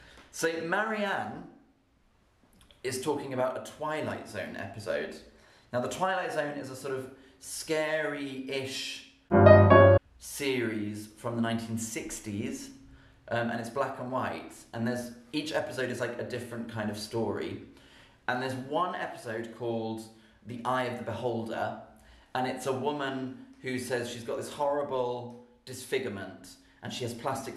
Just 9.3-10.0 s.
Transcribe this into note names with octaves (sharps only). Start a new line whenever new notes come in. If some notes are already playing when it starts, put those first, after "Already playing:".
Already playing: G#1 G2 F3
D#5
G2 F3 C#5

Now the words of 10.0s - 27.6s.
series from the 1960s, um, and it's black and white. And there's each episode is like a different kind of story. And there's one episode called "The Eye of the Beholder," and it's a woman who says she's got this horrible disfigurement, and she has plastic